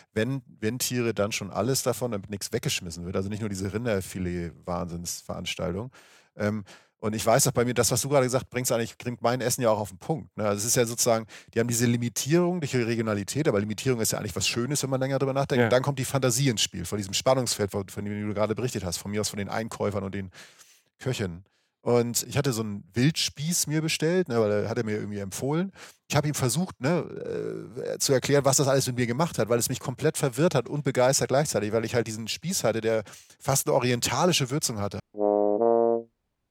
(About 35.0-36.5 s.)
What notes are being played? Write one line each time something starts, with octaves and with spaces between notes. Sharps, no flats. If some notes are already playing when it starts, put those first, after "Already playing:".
G#2
A#2